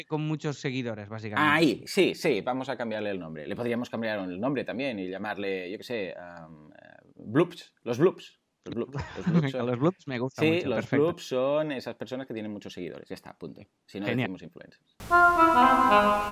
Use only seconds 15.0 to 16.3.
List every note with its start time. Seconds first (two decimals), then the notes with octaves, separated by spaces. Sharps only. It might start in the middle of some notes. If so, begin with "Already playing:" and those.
15.12 F4
15.38 E4
15.55 B3
15.63 C4
15.90 G#3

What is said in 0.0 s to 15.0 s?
con muchos seguidores, básicamente. Ahí, sí, sí, vamos a cambiarle el nombre. Le podríamos cambiar el nombre también y llamarle, yo qué sé, bloops, los bloops. Los bloops. Los bloops son- los bloops me gustan Sí, mucho, los perfecto. bloops son esas personas que tienen muchos seguidores. Ya está, punto. Si no Genial. decimos influencers.